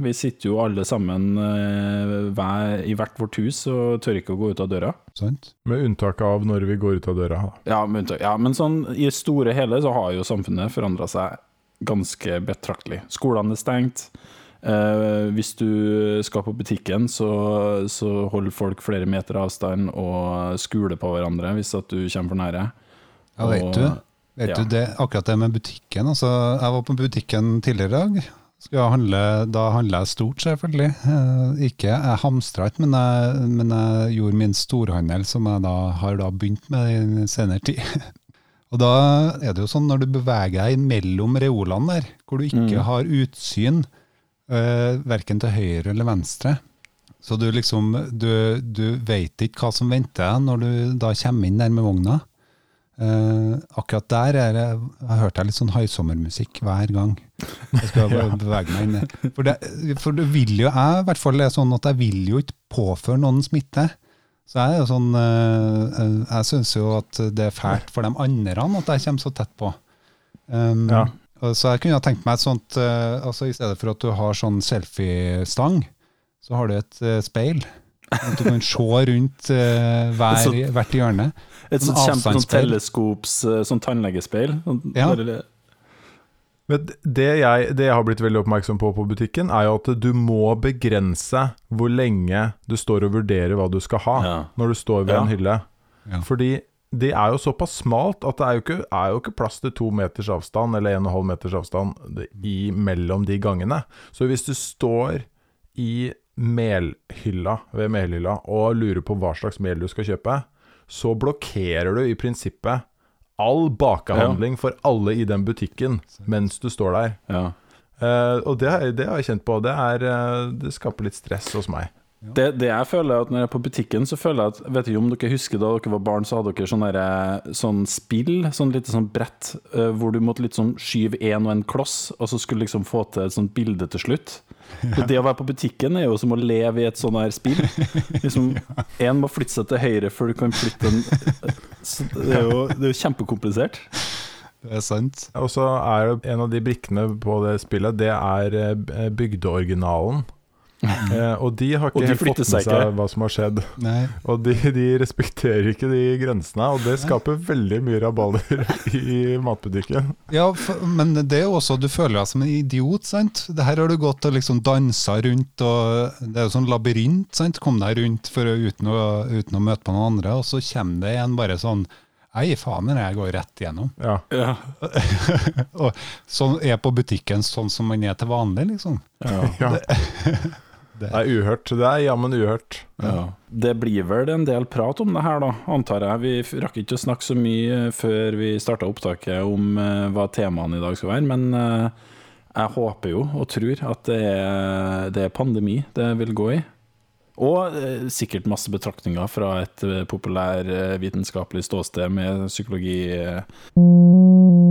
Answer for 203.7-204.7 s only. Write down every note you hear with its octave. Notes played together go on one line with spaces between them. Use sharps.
F3
F#3
F3